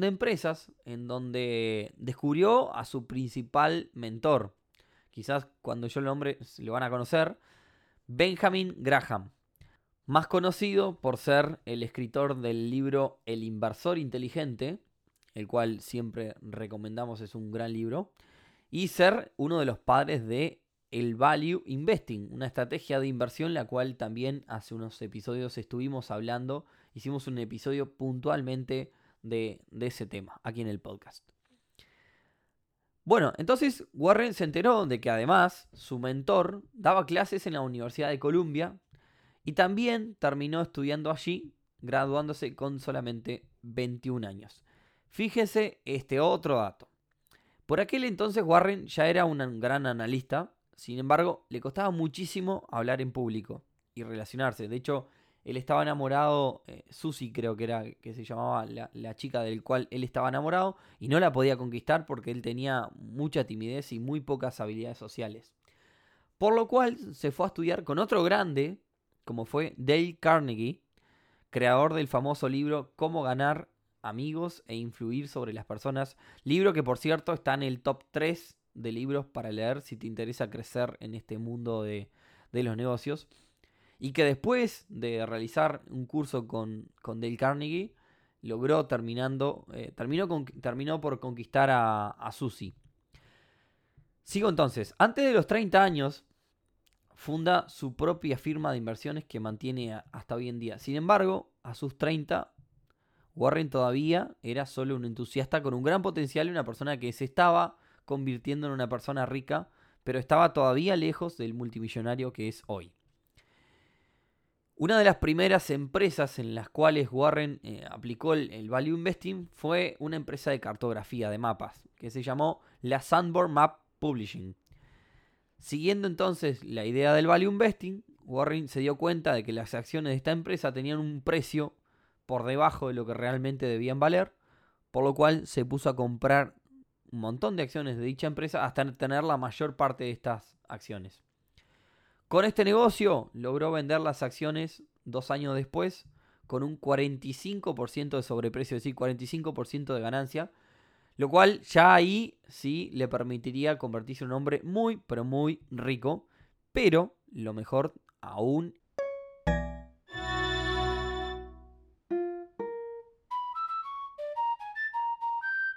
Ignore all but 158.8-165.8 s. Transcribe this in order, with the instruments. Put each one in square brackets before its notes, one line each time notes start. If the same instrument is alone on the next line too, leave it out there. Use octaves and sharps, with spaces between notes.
[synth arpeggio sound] C#5
B1 E3 D5 G#5 G#6 A#6
[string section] B1 E4 F#4 A6
[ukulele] F4
A#4
[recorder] B5
E6
E6
C#6
D5
A#5
G#5
A6
A#5
A#5
G6